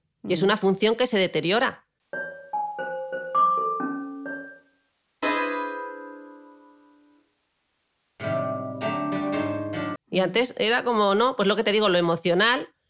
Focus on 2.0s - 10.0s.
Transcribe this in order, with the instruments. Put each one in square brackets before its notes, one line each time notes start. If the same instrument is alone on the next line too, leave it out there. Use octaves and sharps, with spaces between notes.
[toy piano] C#5
G#5
C5
C5
D6
A4
C#4
C#5
[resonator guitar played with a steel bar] D4 E4 G#4 B4 C5 D#5
[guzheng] A2 C3 D#3 F#3 G3
D3 F#3 A3 G4 A#5
G3 F#4
G#2 F3 D#4 C5 C#5
F3 F#3 D4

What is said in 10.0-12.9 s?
Y antes era como, no, pues lo que te digo, lo emocional